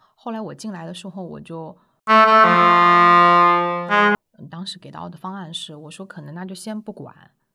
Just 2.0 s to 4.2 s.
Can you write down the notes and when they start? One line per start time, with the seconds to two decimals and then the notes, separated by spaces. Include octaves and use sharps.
2.08 A3
2.26 A3
2.44 F3
3.90 G#3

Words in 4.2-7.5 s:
嗯，当时给到的方案是，我说可能那就先不管